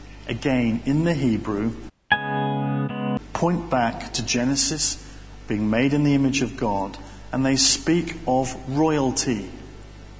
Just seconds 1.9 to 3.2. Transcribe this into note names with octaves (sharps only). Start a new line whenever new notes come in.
C#3 G#3 B3 G#5
C#3 G#3 B3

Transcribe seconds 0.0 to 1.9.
again, in the Hebrew,